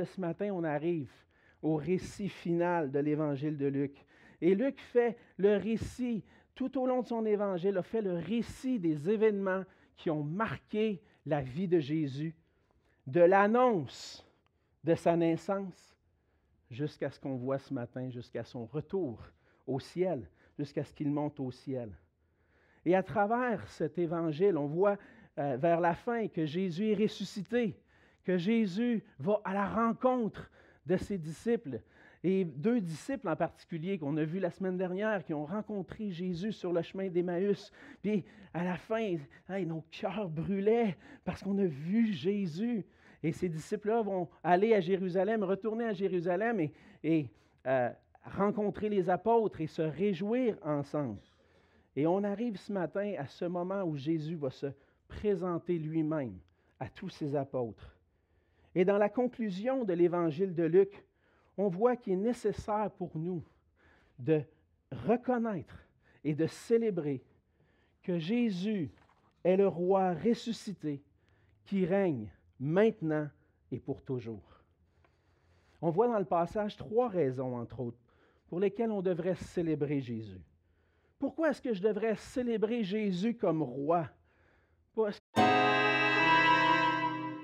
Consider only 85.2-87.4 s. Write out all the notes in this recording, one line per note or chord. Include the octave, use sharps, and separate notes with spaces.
C3 D#4 E4 G#4 C5 F#5 A#5
E3 B5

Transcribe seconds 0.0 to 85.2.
ce matin, on arrive au récit final de l'évangile de Luc. Et Luc fait le récit, tout au long de son évangile, a fait le récit des événements qui ont marqué la vie de Jésus, de l'annonce de sa naissance jusqu'à ce qu'on voit ce matin, jusqu'à son retour au ciel, jusqu'à ce qu'il monte au ciel. Et à travers cet évangile, on voit euh, vers la fin que Jésus est ressuscité, que Jésus va à la rencontre de ses disciples. Et deux disciples en particulier qu'on a vus la semaine dernière, qui ont rencontré Jésus sur le chemin d'Emmaüs. Puis à la fin, nos cœurs brûlaient parce qu'on a vu Jésus. Et ces disciples-là vont aller à Jérusalem, retourner à Jérusalem et, euh, rencontrer les apôtres et se réjouir ensemble. Et on arrive ce matin à ce moment où Jésus va se présenter lui-même à tous ses apôtres. Et dans la conclusion de l'évangile de Luc, on voit qu'il est nécessaire pour nous de reconnaître et de célébrer que Jésus est le roi ressuscité qui règne maintenant et pour toujours. On voit dans le passage trois raisons, entre autres, pour lesquelles on devrait célébrer Jésus. Pourquoi est-ce que je devrais célébrer Jésus comme roi? Est-ce